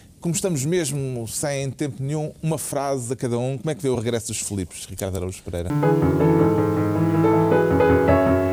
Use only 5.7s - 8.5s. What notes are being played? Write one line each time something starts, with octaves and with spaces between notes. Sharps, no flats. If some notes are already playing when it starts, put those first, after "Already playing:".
Already playing: D3
E3 G#4 B4
F#2
E3 A4
G#2 A4
G#2
G#2
E3
E3
A4
E3
F#3 G#4 B4
F#2
G#4 B4
F#2
F#2 C#5 E5
F#2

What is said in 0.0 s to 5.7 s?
como estamos mesmo sem tempo nenhum, uma frase a cada um. Como é que vê o regresso dos Filipes, Ricardo Araújo Pereira?